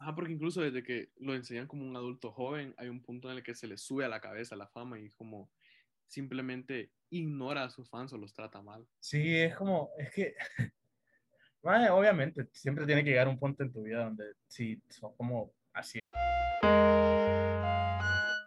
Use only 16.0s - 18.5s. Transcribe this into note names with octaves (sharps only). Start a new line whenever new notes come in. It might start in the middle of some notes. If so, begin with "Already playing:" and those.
B1 F5
E2 G#3 A#4
F#2
F5
F#6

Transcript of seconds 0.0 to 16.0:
Ajá, porque incluso desde que lo enseñan como un adulto joven, hay un punto en el que se le sube a la cabeza la fama y como simplemente ignora a sus fans o los trata mal. Sí, es como, es que, obviamente, siempre tiene que llegar un punto en tu vida donde si sos como así